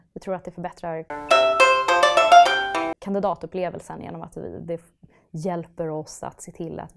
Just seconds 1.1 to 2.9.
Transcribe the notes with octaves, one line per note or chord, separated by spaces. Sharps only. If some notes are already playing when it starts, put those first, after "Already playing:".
Already playing: D3
C3 E5
C3 C5
F3 C5
D5
D3 E5
F5
C3 G5
E3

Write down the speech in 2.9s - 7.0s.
kandidatupplevelsen genom att vi, det hjälper oss att se till att